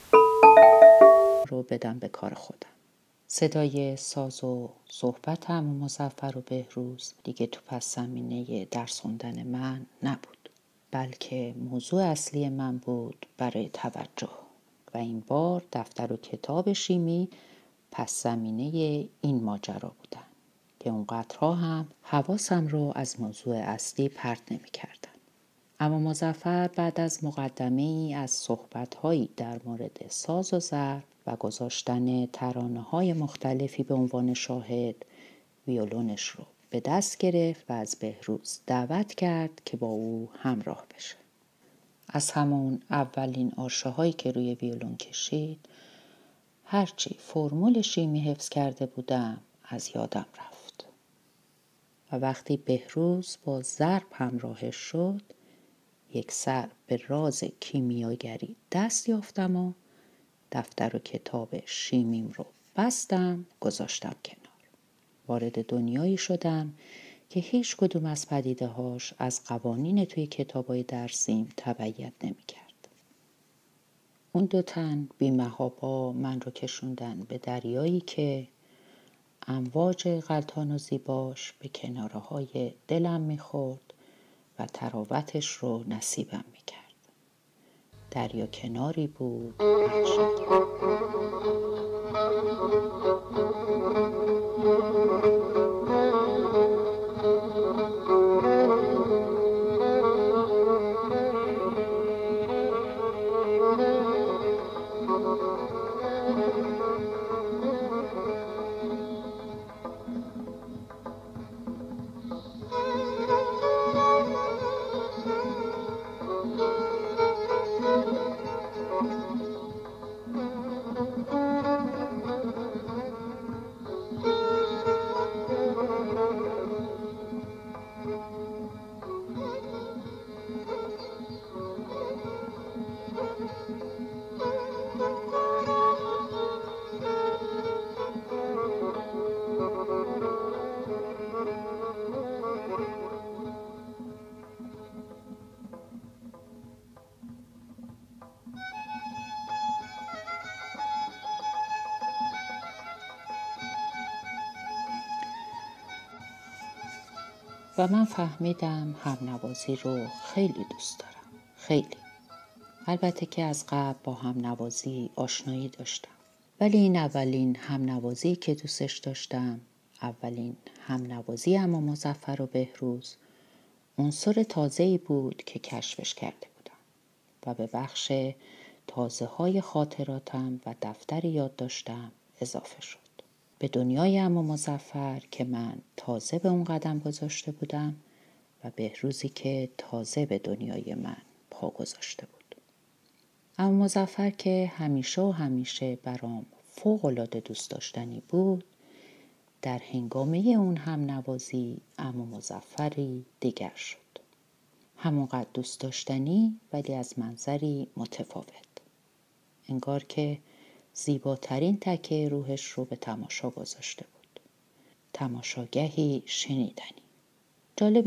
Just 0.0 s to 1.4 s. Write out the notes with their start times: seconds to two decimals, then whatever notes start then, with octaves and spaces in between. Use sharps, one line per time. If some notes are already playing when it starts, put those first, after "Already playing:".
0.13 A4 B5
0.43 A4 A5
0.57 E5
0.62 G5
0.73 A4
0.82 E5
1.01 G4 E5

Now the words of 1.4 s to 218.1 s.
رو بدم به کار خودم. صدای ساز و صحبت هم مزفر و بهروز. دیگه تو پس زمینه درس خوندن من نبود. بلکه موضوع اصلی من بود برای توجه. و این بار دفتر و کتاب شیمی پس زمینه این ماجرا بودن. که اونقدرها هم حواسم رو از موضوع اصلی پرت نمی کردن. اما مزفر بعد از مقدمه ای از صحبت هایی در مورد ساز و ضرب و گذاشتن ترانه های مختلفی به عنوان شاهد ویولونش رو به دست گرفت و از بهروز دعوت کرد که با او همراه بشه. از همون اولین آرشه هایی که روی ویولون کشید هرچی فرمول شیمی حفظ کرده بودم از یادم رفت. و وقتی بهروز با ضرب همراهش شد یک سر به راز کیمیاگری دست یافتم و دفتر و کتاب شیمیم رو بستم گذاشتم کنار وارد دنیایی شدم که هیچ کدوم از پدیده هاش از قوانین توی کتابای درسیم تبعیت نمی کرد. اون دو تن بیمهابا من رو کشوندن به دریایی که امواج غلطان و زیباش به کناره های دلم می‌خورد تراوتش رو نصیبم می‌کرد دریا کناری بود بخشد. Oh. من فهمیدم هم نوازی رو خیلی دوست دارم. خیلی. البته که از قبل با هم نوازی آشنایی داشتم. ولی این اولین هم نوازی که دوستش داشتم اولین هم نوازی اما مزفر و بهروز عنصر تازه بود که کشفش کرده بودم. و به بخش تازه های خاطراتم و دفتر یاد داشتم اضافه شد. به دنیای اما مزفر که من تازه به اون قدم گذاشته بودم و بهروزی که تازه به دنیای من پا گذاشته بود. اما مزفر که همیشه و همیشه برام فوق دوست داشتنی بود در هنگامه اون هم نوازی اما مزفری دیگر شد. همونقدر دوست داشتنی ولی از منظری متفاوت. انگار که زیباترین تکه روحش رو به تماشا گذاشته بود. تماشاگهی شنیدنی. جالب